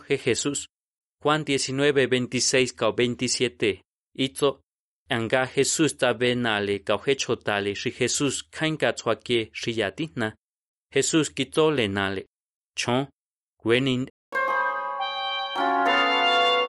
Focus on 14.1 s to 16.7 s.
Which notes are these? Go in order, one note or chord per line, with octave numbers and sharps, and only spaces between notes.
C5 C#5
G#4 B5
G5
F#3 C#4 F4
B3 A4 B4 F5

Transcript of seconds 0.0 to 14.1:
he Jesús. Juan 19, 26 cao 27. Itzo. Anga Jesús tabe nale cao hechotale si Jesús kainka tsuake shiyatina. Jesús kitzole nale. Chon. Gwenin